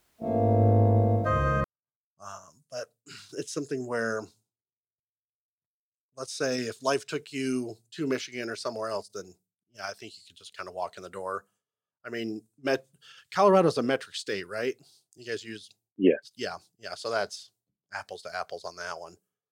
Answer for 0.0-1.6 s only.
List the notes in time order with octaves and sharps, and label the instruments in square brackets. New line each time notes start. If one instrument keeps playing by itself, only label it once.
[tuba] A1 [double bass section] G#2 [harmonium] A3 A#3
[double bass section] C#2 D#3 [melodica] C5 D#5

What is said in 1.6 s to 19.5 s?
Um, but it's something where, let's say, if life took you to Michigan or somewhere else, then yeah, I think you could just kind of walk in the door. I mean, Met Colorado's a metric state, right? You guys use yeah, yeah, yeah. So that's apples to apples on that one.